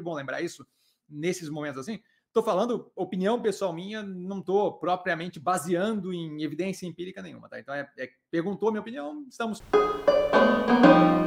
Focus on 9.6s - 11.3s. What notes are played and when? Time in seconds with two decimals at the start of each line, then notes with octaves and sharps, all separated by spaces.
9.73 G#4
10.08 D5
10.33 G#3 A3 B3 C5 D5
10.68 A#3 B3
10.83 F3 G3 C4 C#4 D#4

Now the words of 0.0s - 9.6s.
bom lembrar isso nesses momentos assim, Estou falando opinião pessoal minha, não estou propriamente baseando em evidência empírica nenhuma, tá? Então, é, é, perguntou minha opinião, estamos